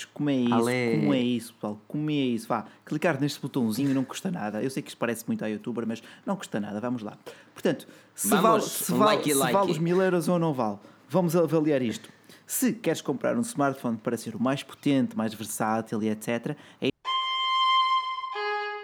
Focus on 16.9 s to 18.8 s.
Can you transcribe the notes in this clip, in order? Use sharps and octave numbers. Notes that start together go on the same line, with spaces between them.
C6
G#4